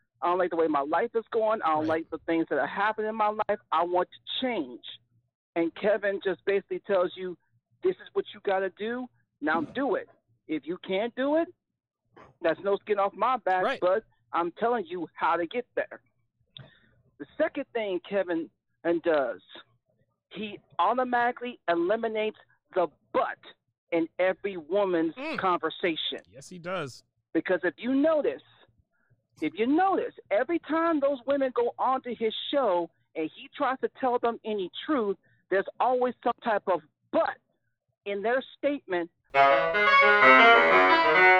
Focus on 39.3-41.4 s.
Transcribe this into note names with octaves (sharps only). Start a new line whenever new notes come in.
C#3
E3
G#3
C#5
G#3
C3
A#3
E2
F#2
E4
D#3
F#3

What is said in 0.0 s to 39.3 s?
I don't like the way my life is going. I don't like the things that are happening in my life. I want to change. And Kevin just basically tells you, this is what you got to do. Now mm-hmm. do it. If you can't do it, that's no skin off my back, but I'm telling you how to get there. The second thing Kevin and does, he automatically eliminates the but in every woman's mm. conversation. Yes, he does. Because if you notice, if you notice, every time those women go onto his show and he tries to tell them any truth, there's always some type of but in their statement